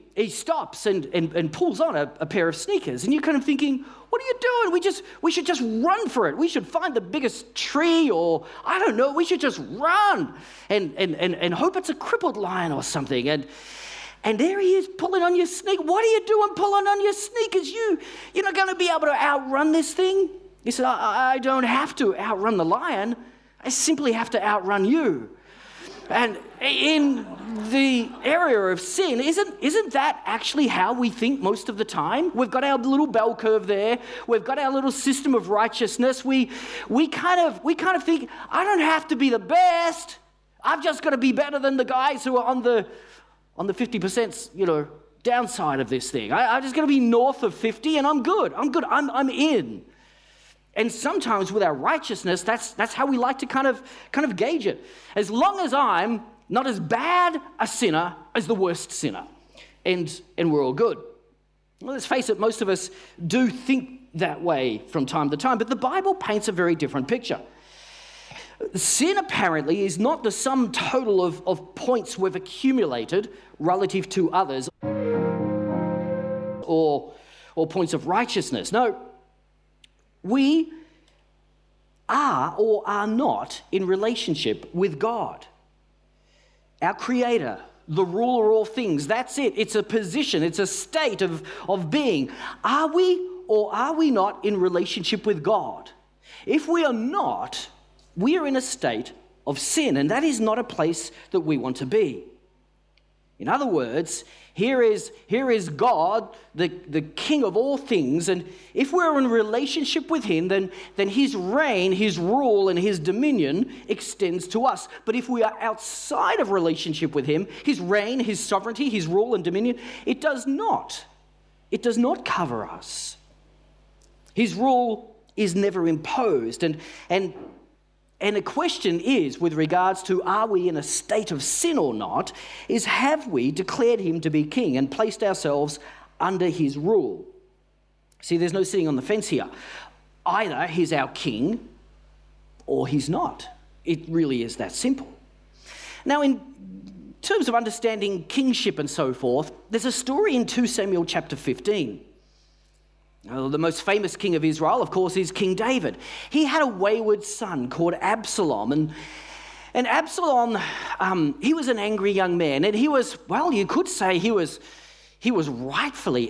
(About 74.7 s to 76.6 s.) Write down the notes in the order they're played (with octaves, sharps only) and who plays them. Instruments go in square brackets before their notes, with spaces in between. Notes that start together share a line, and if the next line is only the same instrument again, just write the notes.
[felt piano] G#2 [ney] C#5
[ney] C5
A#4
[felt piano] F3 C4 D#4
[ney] A#4
[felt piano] G#2 [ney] C5
[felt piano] F3 C4 D#4